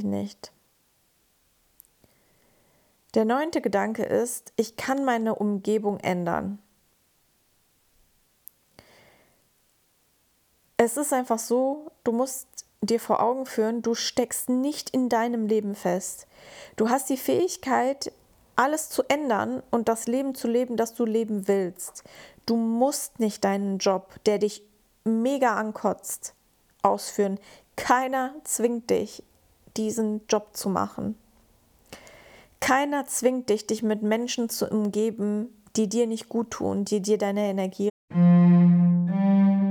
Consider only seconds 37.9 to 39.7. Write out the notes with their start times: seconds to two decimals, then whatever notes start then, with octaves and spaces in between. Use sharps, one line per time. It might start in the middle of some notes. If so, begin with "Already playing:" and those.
38.11 F3
39.09 G3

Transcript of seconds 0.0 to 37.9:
nicht. Der neunte Gedanke ist, ich kann meine Umgebung ändern. Es ist einfach so, du musst dir vor Augen führen, du steckst nicht in deinem Leben fest. Du hast die Fähigkeit, alles zu ändern und das Leben zu leben, das du leben willst. Du musst nicht deinen Job, der dich mega ankotzt, ausführen. Keiner zwingt dich, diesen Job zu machen. Keiner zwingt dich, dich mit Menschen zu umgeben, die dir nicht gut tun, die dir deine Energie